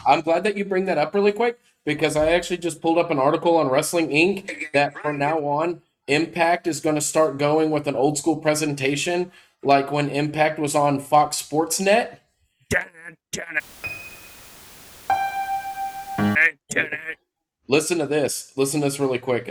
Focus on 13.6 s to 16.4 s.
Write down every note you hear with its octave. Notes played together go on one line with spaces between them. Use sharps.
D#7
G5
G#2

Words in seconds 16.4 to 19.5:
Listen to this. Listen to this really quick.